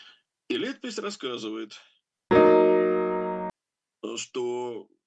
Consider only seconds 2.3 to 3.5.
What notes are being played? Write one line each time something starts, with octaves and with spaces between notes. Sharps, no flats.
F#3 A#3 D#4